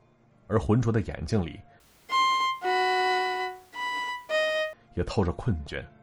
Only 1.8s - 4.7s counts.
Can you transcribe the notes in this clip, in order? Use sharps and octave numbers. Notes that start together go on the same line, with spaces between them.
C6
F#4 B5
B5
D#5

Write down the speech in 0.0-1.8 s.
而浑浊的眼睛里